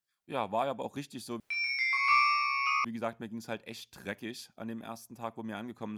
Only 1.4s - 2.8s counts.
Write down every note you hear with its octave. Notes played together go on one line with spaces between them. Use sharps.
D7
C#7
C7
C#6 C#7
C#7
D6 D7
D#6 D#7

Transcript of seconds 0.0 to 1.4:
Ja, war ja aber auch richtig so.